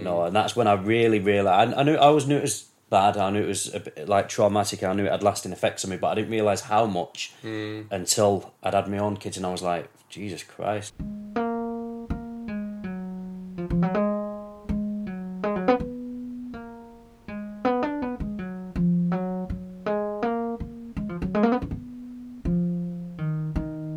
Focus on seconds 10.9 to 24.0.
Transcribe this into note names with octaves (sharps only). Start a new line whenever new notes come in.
G#3
A#3
A#3
G#3
F#3
F3
F3
F#3
G#3
G#3
F#3
G#3
F#3
B3
B3
A#3
G#3
B3
D4
B3
G#3
F#3
F3
F#3
F#3
G#3
A#3
A#3
G#3
F3
F#3
G#3
A#3
B3
D4
B3
F3
D#3
D#3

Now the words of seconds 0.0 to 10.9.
no, and that's when I really realized. I, I knew I always knew it was bad. I knew it was a bit, like traumatic. I knew it had lasting effects on me, but I didn't realize how much mm. until I'd had my own kids, and I was like, Jesus Christ!